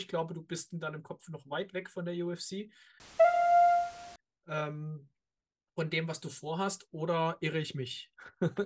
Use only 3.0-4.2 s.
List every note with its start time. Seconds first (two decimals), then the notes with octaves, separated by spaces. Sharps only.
3.19 E5
3.24 F5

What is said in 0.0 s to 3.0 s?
Ich glaube, du bist in deinem Kopf noch weit weg von der UFC,